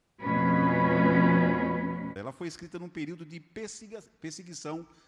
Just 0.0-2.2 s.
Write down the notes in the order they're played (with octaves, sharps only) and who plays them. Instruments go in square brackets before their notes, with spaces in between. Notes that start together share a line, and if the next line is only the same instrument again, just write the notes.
[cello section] F2 B2 A3 C#4 B4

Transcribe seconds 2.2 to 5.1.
Ela foi escrita num período de perseguição